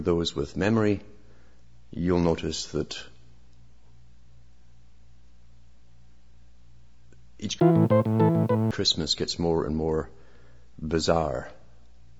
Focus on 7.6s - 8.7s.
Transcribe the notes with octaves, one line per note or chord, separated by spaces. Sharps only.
E3 F4
A2
A2 C5
A2
E3 A4
A2
A2 B4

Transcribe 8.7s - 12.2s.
Christmas gets more and more bizarre.